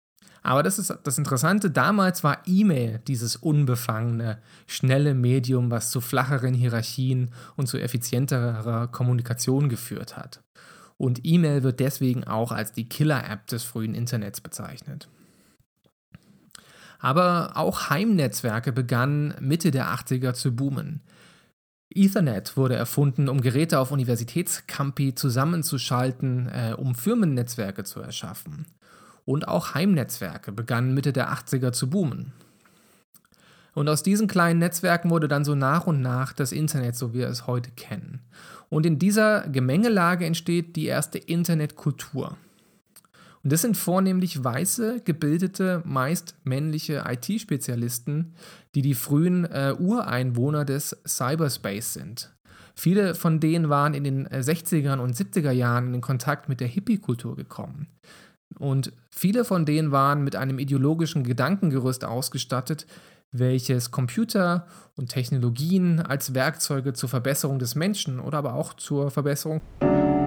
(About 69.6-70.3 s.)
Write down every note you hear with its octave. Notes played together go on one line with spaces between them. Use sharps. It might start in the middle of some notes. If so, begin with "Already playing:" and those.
D2 C#3 F#3 D4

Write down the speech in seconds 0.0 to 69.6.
Aber das ist das Interessante, damals war E-Mail dieses unbefangene, schnelle Medium, was zu flacheren Hierarchien und zu effizienterer Kommunikation geführt hat. Und E-Mail wird deswegen auch als die Killer-App des frühen Internets bezeichnet. Aber auch Heimnetzwerke begannen Mitte der 80er zu boomen. Ethernet wurde erfunden, um Geräte auf Universitätscampi zusammenzuschalten, äh, um Firmennetzwerke zu erschaffen. Und auch Heimnetzwerke begannen Mitte der 80er zu boomen. Und aus diesen kleinen Netzwerken wurde dann so nach und nach das Internet, so wie wir es heute kennen. Und in dieser Gemengelage entsteht die erste Internetkultur. Und das sind vornehmlich weiße, gebildete, meist männliche IT-Spezialisten, die die frühen äh, Ureinwohner des Cyberspace sind. Viele von denen waren in den 60er äh, und 70er Jahren in Kontakt mit der Hippie-Kultur gekommen. Und viele von denen waren mit einem ideologischen Gedankengerüst ausgestattet, welches Computer und Technologien als Werkzeuge zur Verbesserung des Menschen oder aber auch zur Verbesserung